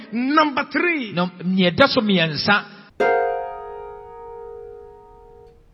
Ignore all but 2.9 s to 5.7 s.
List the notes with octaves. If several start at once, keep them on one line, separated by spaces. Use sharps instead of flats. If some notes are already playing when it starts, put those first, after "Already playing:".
G#4 A#4 C5 F5 F#5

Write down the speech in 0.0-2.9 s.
Number three, na nea ɛda so mmiɛnsa